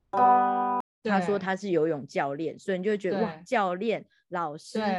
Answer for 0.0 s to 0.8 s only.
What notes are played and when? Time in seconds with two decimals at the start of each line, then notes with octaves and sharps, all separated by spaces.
0.13 G3 B3